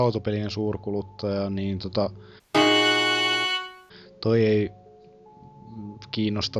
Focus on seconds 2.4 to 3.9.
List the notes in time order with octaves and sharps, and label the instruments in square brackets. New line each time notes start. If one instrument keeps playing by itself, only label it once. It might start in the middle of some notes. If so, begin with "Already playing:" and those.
[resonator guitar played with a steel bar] A#2 D#4 G#4 [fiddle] F#4 F#6